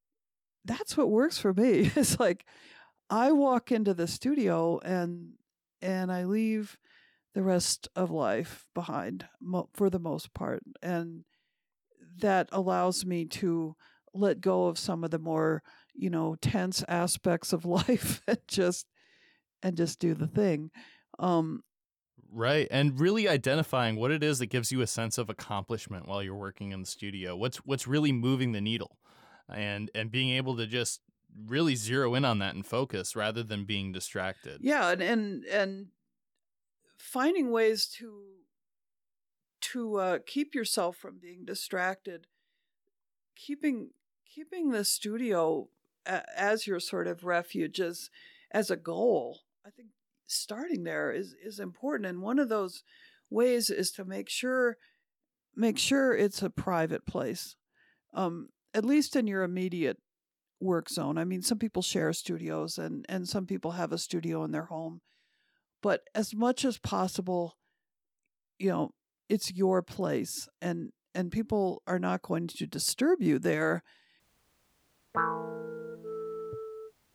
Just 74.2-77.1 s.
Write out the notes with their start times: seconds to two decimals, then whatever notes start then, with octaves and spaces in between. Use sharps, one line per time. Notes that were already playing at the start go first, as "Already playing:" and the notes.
75.15 E3 A3 A#4
76.03 A4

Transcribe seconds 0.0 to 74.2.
that's what works for me. it's like I walk into the studio and and I leave the rest of life behind mo- for the most part, and that allows me to let go of some of the more you know tense aspects of life and just and just do the thing. Um right and really identifying what it is that gives you a sense of accomplishment while you're working in the studio. What's what's really moving the needle? And and being able to just really zero in on that and focus rather than being distracted. Yeah and and, and finding ways to to uh, keep yourself from being distracted. Keeping keeping the studio as your sort of refuge as as a goal i think starting there is is important. And one of those ways is to make sure make sure it's a private place um, at least in your immediate work zone. I mean some people share studios and and some people have a studio in their home. But as much as possible you know it's your place and and people are not going to disturb you there.